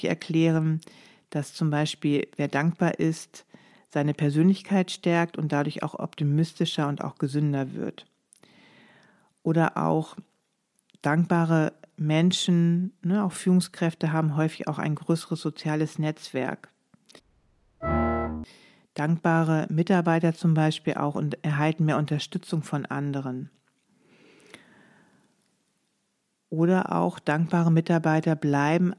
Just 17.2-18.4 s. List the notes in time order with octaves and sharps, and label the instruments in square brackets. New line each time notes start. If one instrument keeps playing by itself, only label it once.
[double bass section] D#2 [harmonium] A#2 E5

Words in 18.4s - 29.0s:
Dankbare Mitarbeiter zum Beispiel auch und erhalten mehr Unterstützung von anderen. Oder auch dankbare Mitarbeiter bleiben